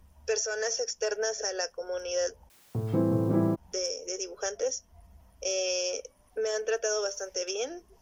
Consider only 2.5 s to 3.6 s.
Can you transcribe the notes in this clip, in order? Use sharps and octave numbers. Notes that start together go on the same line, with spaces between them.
A2
E3 G3 C4 E4
A2
E3 G3 C4 E4